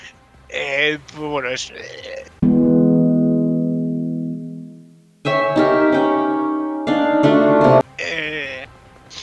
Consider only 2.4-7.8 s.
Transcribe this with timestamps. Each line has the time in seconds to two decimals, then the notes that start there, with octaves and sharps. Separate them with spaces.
2.42 E3 G#3 B3
5.25 C#5 E5 G5 G#5
5.56 D#4 G4 A#4
5.92 C#4 C#5 G5
6.87 D4 D#4 D5 F5
7.23 A3 D4 F4 F#4
7.61 C3 A#3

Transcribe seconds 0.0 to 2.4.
Eh, bueno, es. eh,